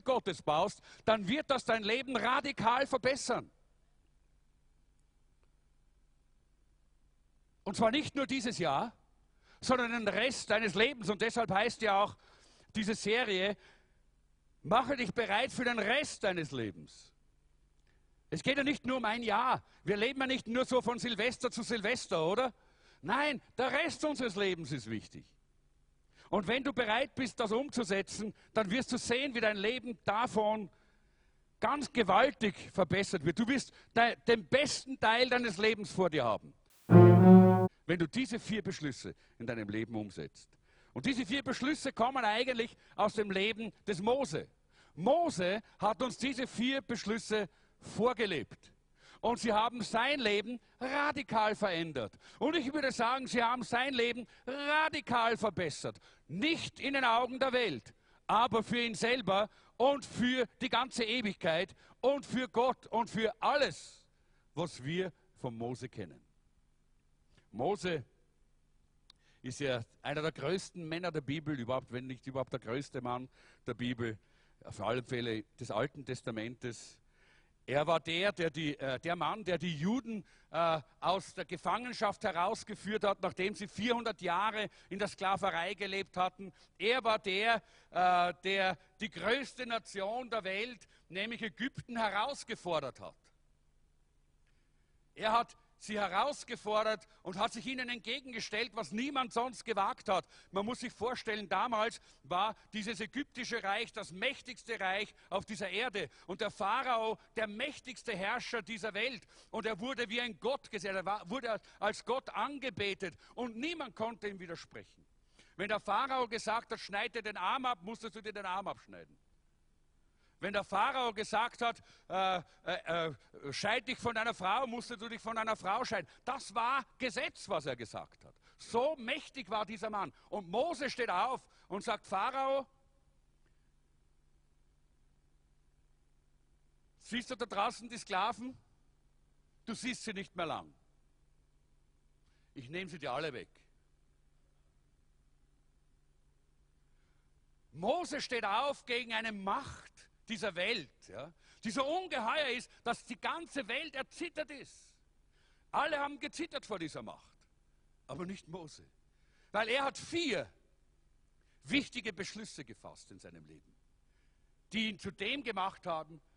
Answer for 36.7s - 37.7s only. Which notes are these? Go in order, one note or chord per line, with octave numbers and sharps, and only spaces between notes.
A2 F3
A2 F#3